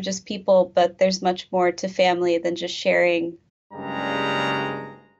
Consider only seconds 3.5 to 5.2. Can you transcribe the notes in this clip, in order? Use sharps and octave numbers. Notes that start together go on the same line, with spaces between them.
F#1 G2 C#3 G3 G#3 A#5